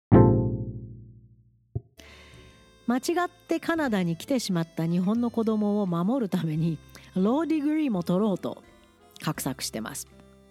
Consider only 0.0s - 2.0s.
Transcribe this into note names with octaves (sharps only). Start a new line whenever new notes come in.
A#1 G#2 C3 F3 A4 C5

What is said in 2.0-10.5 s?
間違ってカナダに来てしまった日本の子供を守るために law degree も取ろうと 画策してます。